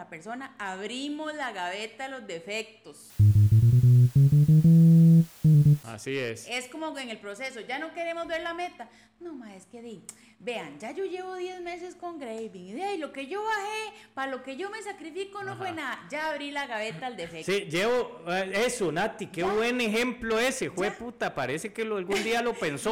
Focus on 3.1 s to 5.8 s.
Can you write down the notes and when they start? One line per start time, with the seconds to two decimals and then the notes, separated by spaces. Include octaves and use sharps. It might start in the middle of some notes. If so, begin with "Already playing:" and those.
3.19 G#2
3.35 G#2
3.52 A2
3.62 A#2
3.72 B2
3.83 B2
4.16 C#3
4.32 D3
4.48 D#3
4.64 E3
5.44 D#3
5.54 D3
5.65 D3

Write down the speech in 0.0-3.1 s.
la persona, abrimos la gaveta de los defectos.